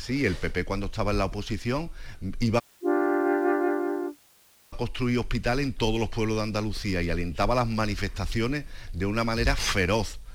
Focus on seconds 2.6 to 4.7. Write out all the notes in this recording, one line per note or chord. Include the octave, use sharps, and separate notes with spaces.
D4 F4 G4